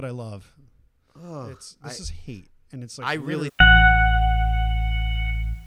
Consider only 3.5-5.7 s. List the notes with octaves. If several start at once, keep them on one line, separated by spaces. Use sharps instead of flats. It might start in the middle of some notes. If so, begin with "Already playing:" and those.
A1 F#5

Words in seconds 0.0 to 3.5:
I love. It's this I- is hate, and it's like I really